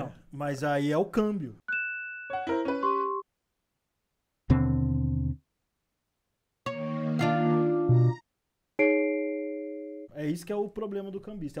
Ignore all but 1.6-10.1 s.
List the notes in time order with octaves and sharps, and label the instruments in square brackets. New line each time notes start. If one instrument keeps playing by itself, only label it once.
[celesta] F#6 E7
[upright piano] C#5 F#5
E4 A#4 C5
C#4 B4
[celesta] G4 C6 C#6
[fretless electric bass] D#2 B2 D3 C4
[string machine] D#3 A#3 [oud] C#5
[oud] D4 F4 F5
[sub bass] B2 [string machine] A#5
[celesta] D#4 G#4 C#5 C7 D7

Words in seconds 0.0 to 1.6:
Não, mas aí é o câmbio.